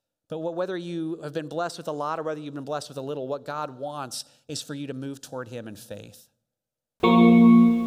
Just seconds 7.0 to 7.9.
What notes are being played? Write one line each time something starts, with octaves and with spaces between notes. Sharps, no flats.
F3 A#3 C#6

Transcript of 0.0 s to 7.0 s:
But whether you have been blessed with a lot or whether you've been blessed with a little, what God wants is for you to move toward Him in faith.